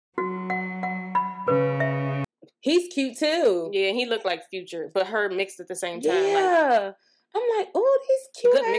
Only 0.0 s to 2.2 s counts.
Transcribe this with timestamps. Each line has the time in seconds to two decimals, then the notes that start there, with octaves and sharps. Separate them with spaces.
0.18 F#3 F#4
0.50 F#5
0.83 F#5
1.15 B5
1.48 C#3 B4
1.80 E5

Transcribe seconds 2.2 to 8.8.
He's cute too. Yeah, he looked like Future, but her mixed at the same time. Like, Yeah. I'm like, oh, these cute ass